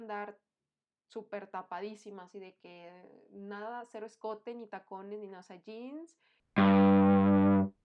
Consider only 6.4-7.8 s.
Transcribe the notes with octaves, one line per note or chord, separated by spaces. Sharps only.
G2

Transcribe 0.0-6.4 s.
andar súper tapadísima, así de que nada, cero escote, ni tacones, ni nada, o sea, jeans,